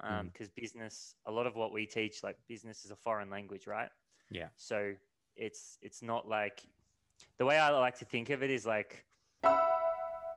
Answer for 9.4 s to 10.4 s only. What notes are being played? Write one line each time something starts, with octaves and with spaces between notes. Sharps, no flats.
E5 F#5 B5 E6